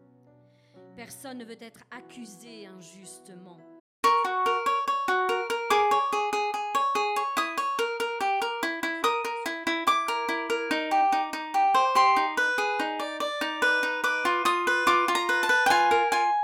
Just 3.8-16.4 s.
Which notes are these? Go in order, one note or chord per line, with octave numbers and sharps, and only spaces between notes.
A#4 C#6
F#4
A#4
C#5
C#5
F#4
A#4
A#4
G#4 D6
C#5
G#4
G#4
G#4
C#5
G#4
C#5
E4 D#6
C#5
A#4
A#4
G4
A#4
E4
E4
A#4 D#6
A#4
E4
E4
E4 D6
A#4
E4
A#4
D#4
G4
D#4
D#4
G4
C5
G4 C6
D#4
B4
G#4
D#4
D5
D5
D#4
B4
D#4
B4 D6
F4
F4 D#6
B4
F4 D6
F4
A#5
B4
A5
B4
G5
F4 G#5
A#4
F4 G#5